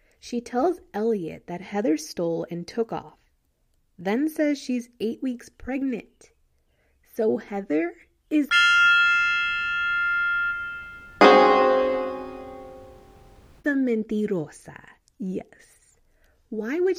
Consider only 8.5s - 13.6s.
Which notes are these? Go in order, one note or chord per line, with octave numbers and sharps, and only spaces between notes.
F6 A6 C7 E7 F7 G7
C4 C#4 F#4 G#4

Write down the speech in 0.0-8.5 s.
she tells Elliot that Heather stole and took off then says she's eight weeks pregnant. So Heather is